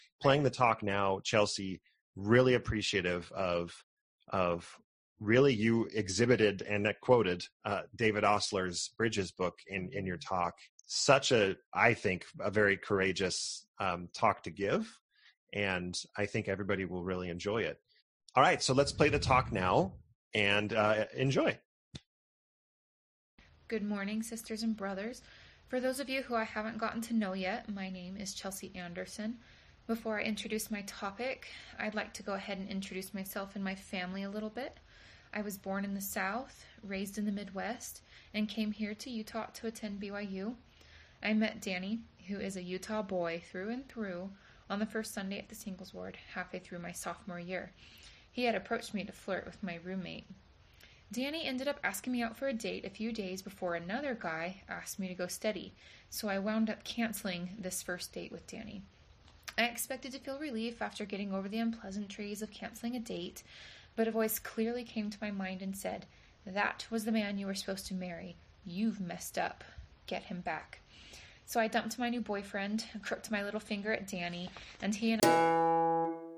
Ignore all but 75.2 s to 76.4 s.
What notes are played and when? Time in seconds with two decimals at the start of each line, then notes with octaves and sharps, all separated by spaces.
75.23 E3